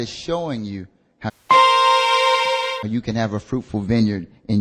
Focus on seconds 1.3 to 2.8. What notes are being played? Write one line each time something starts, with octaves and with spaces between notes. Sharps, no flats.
A#4 C5 C6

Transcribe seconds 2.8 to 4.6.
you can have a fruitful vineyard in